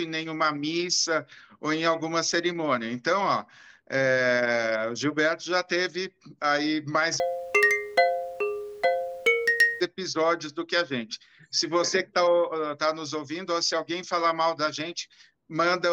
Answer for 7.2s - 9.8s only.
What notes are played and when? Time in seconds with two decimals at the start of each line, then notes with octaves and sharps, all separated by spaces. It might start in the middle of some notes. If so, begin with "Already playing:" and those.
Already playing: C5 F5
7.55 G#4 C7
7.63 A#6
7.71 C7
7.97 C5 F5
8.40 G#4
8.84 C5 F5
9.26 A#4 C#7
9.47 A#6
9.60 A#6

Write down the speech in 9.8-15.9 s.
episódios do que a gente. Se você que está tá nos ouvindo, ou se alguém falar mal da gente, manda